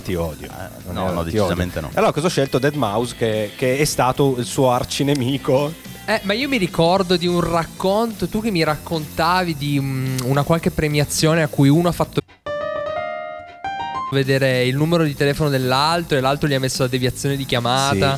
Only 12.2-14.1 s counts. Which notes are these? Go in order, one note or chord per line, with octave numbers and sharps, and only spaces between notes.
D5
D#5
D5
D#5
F5
G5
A#5
C6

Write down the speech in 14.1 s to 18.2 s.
vedere il numero di telefono dell'altro e l'altro gli ha messo la deviazione di chiamata.